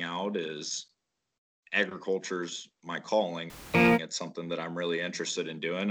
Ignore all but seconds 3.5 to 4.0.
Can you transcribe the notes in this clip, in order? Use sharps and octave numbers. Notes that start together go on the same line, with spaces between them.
F3 A#3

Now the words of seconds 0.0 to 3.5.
out is agriculture's my calling.